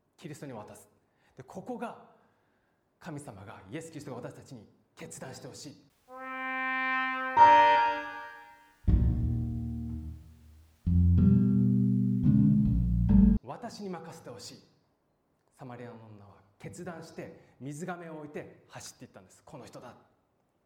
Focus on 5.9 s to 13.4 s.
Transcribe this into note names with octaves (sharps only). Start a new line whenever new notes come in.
C4
D4 A#4 G#5 A#5 G6
D#2 A#2
F2
B2 G3
B2 D3 G#3 C#4
A#1
G#1 G3 A3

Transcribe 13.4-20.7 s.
私に任せてほしい。サマリアの女は決断して水がめを置いて走っていったんです。この人だ。